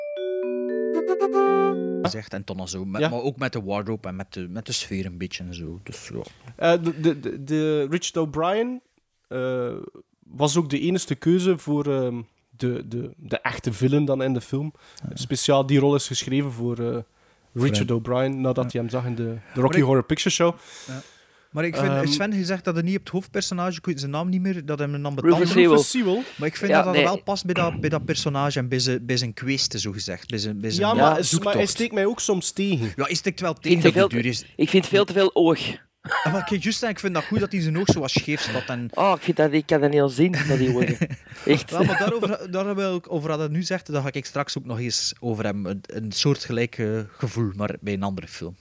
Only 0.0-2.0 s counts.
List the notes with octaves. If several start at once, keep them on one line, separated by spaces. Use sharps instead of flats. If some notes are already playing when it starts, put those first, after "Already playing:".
Already playing: D5
F#4
B3
A4
E4 C5
F#4
C4 G4
G4
F#3
F#4